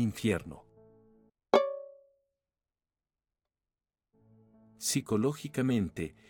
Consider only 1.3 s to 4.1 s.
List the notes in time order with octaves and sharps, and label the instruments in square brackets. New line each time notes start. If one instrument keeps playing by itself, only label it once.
[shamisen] C#5 D5